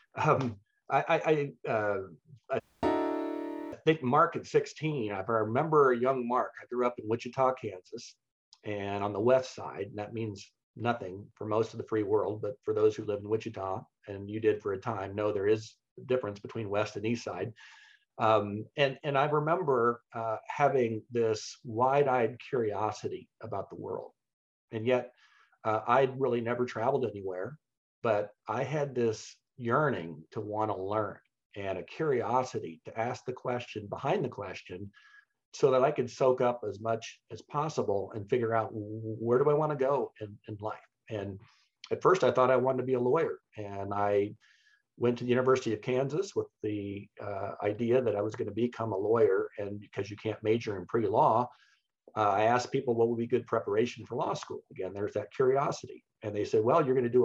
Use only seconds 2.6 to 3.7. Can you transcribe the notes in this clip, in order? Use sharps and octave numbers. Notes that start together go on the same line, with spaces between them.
D4 E4 F#4 A4 D#5 A#5